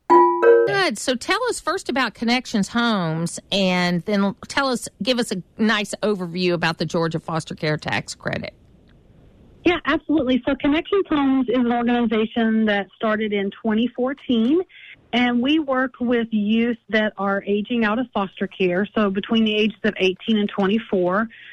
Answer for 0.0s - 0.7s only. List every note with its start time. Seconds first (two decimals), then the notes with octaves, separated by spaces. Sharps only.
0.10 F4 G#5
0.43 A#4 C#5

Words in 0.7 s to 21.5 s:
Good. So tell us first about Connections Homes and then tell us, give us a nice overview about the Georgia foster care tax credit. Yeah, absolutely. So Connections Homes is an organization that started in 2014, and we work with youth that are aging out of foster care, so between the ages of 18 and 24.